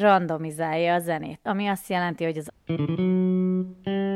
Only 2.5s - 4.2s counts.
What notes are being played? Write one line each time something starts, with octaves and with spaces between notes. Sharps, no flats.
E3
D3
E3
F#3
G3